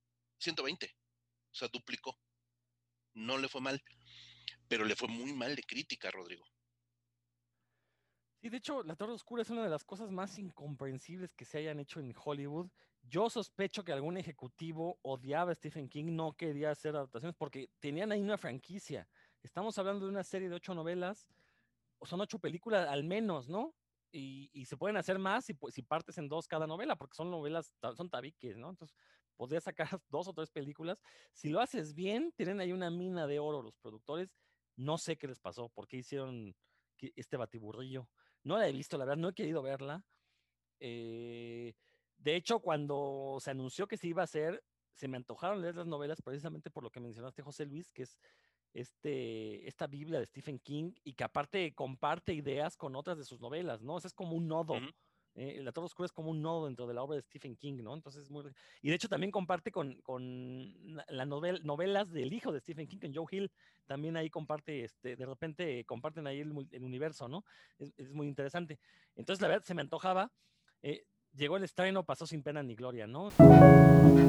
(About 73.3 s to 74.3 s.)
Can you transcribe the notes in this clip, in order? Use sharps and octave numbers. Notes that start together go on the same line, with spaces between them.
F#1 E2 C#3 E3 E5
F#5
C#5
C#3 E3